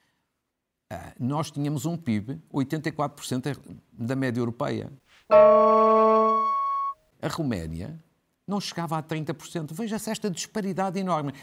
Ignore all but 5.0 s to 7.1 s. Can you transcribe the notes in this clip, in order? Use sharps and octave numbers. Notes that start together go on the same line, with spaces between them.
A3 A#4 D#5 A5 C#6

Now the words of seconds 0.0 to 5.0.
eh, nós tínhamos um PIB 84% da média europeia.